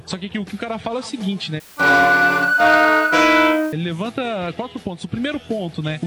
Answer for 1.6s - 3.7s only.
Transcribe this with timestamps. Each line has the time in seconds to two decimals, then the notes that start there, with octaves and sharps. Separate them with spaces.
1.79 F2 C#3 D4 F#6
2.60 A3 D#4 F5
3.12 A#3 D#4 E4 A#4 B4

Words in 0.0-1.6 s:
Só que aqui, o que o cara fala é o seguinte, né?